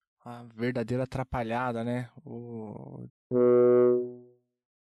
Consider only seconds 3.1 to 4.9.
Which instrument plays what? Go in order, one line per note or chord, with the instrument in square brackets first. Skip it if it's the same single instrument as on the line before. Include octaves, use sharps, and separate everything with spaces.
[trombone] B2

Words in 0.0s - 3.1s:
uma verdadeira atrapalhada, né? O...